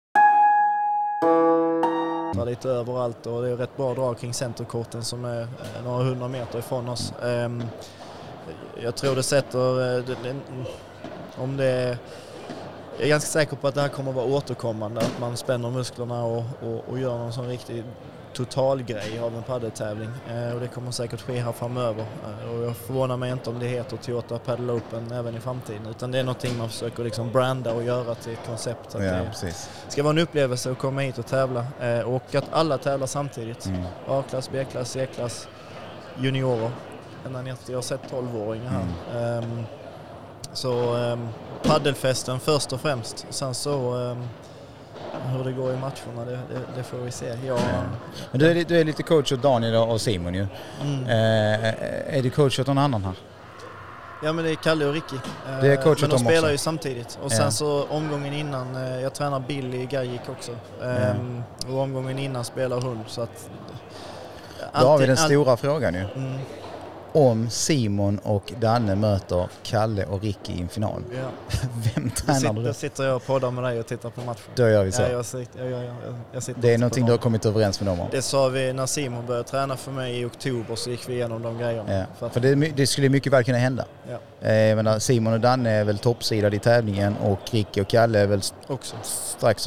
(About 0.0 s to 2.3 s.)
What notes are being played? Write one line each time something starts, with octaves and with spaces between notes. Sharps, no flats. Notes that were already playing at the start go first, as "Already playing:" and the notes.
G#5
E3
A#5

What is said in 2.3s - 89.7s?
Mm. lite överallt och det är rätt bra drag kring centerkorten som är några hundra meter ifrån oss. Ehm, jag tror det sätter, eh, om det jag är ganska säker på att det här kommer att vara återkommande, att man spänner musklerna och, och, och gör någon sån riktig totalgrej av en paddeltävling. Eh, och det kommer säkert ske här framöver. Eh, och jag förvånar mig inte om det heter Toyota Padel Open även i framtiden. Utan det är någonting man försöker liksom branda och göra till ett koncept. Att Ja, det precis. ska vara en upplevelse att komma hit och tävla. Eh, och att alla tävlar samtidigt. Mm. A-klass, B-klass, C-klass, juniorer. Ner till, jag har sett 12-åringar här. Ehm, så um, paddelfesten först och främst. Sen så ehm, hur det går i matcherna, det, det, det får vi se. Jag, Men du är, du är lite coach åt Daniel och Simon ju. mm. Eh, är du coach åt någon annan här? Ja men det är Kalle och Ricky. Eh, Det är coach men de spelar också. ju samtidigt. Och sen Ja. så omgången innan, eh, jag tränar Billy Gajik också. Ehm, Och omgången innan spelar hon så att... Då har vi den all- stora frågan ju. Mm, Om Simon och Danne möter Kalle och Ricky i en final. ja. Vem tränar sitter, du då då? sitter jag och poddar med dig och tittar på matchen. Då gör vi så. Ja, jag, sitter, jag, jag, jag, sitter Det är någonting du har kommit överens med dem om? Det sa vi när Simon började träna för mig i oktober så gick vi igenom de grejerna. Ja. För För det, är det skulle mycket väl kunna hända. Ja. Eh, menar, Simon och Danne är väl toppsidade i tävlingen och Ricky och Kalle är väl st- också. strax